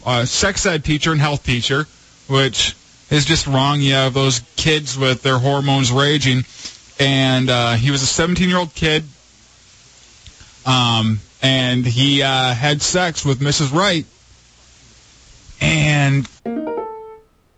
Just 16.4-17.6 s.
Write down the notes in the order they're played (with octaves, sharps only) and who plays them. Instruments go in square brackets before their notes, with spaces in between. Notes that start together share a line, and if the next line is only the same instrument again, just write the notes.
[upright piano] A#3
D#4
A#4
A4